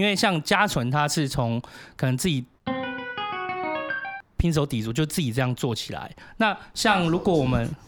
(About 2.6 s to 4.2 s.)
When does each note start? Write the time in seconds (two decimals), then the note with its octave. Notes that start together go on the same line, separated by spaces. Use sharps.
2.67 C4
2.83 B4
2.98 B4
3.18 G#4
3.32 F#4
3.49 F#4
3.63 D#4
3.75 C#5
3.90 G6
4.05 G5